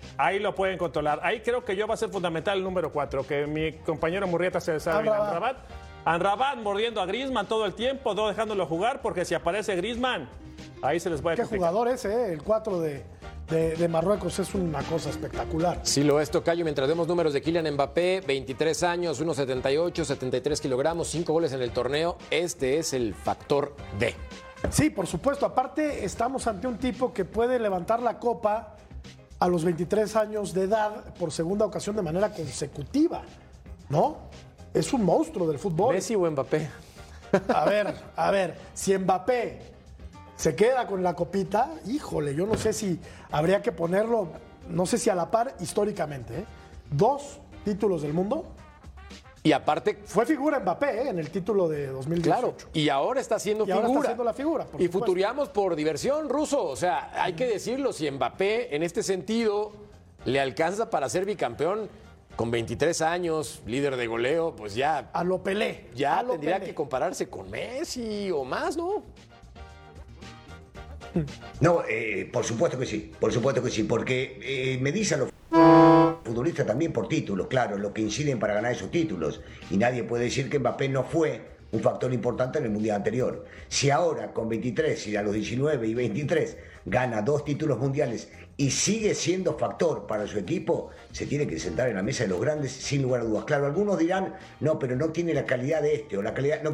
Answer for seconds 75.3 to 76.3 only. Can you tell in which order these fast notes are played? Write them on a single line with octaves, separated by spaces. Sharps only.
E4 E3 D#3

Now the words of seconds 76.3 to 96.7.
futbolistas también por títulos, claro, lo que inciden para ganar esos títulos. Y nadie puede decir que Mbappé no fue un factor importante en el Mundial anterior. Si ahora con 23 y a los 19 y 23 gana dos títulos mundiales y sigue siendo factor para su equipo, se tiene que sentar en la mesa de los grandes sin lugar a dudas. Claro, algunos dirán, no, pero no tiene la calidad de este, o la calidad, no